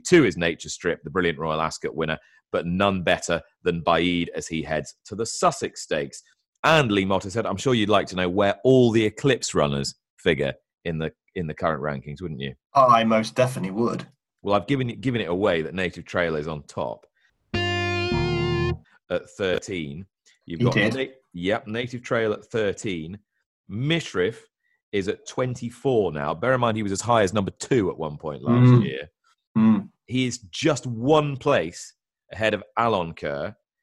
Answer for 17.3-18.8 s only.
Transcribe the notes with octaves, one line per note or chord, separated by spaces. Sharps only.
G2 F4
E1 D#3 A#3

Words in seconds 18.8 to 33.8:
at 13. You've He got did. Na- yep, Native Trail at 13. Mishriff is at 24 now. Bear in mind he was as high as number two at one point last Mm. year. Mm. He is just one place ahead of Alenquer,